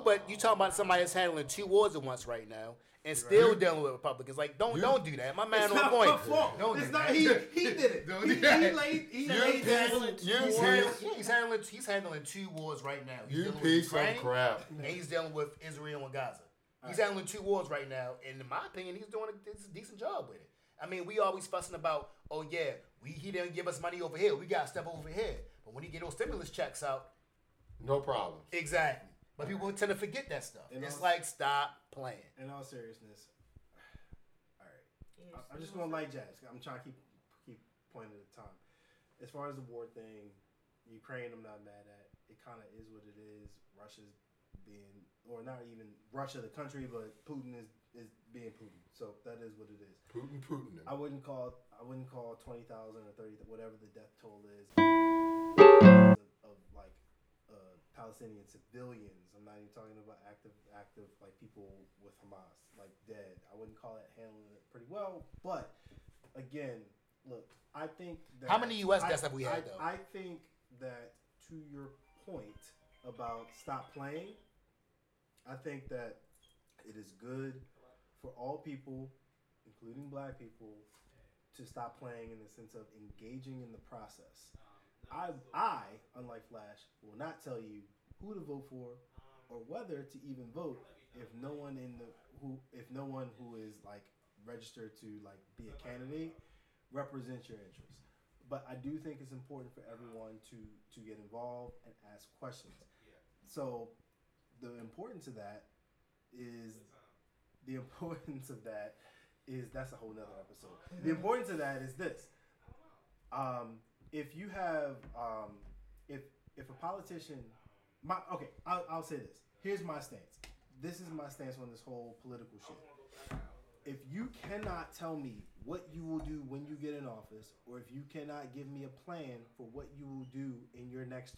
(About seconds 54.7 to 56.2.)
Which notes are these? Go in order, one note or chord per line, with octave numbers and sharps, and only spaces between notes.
E4
G4 G#4 A#4 C#5 G5 A5
A2 F#3 C5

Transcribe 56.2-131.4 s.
of, of like uh, Palestinian civilians. I'm not even talking about active active like people with Hamas like dead. I wouldn't call it handling it pretty well. But again, look, I think that How many US I- deaths have we had, I, though? I think that to your point about stop playing, I think that it is good for all people, including black people, to stop playing in the sense of engaging in the process. I, I, unlike Flash, will not tell you who to vote for or whether to even vote if no one in the who if no one who is like registered to like be a candidate represents your interests. But I do think it's important for everyone to to get involved and ask questions. So the importance of that is the importance of that is that's a whole nother episode. The importance of that is this. Um, if you have um, if if a politician my okay, I'll, I'll say this. Here's my stance. This is my stance on this whole political shit. If you cannot tell me what you will do when you get in office, or if you cannot give me a plan for what you will do in your next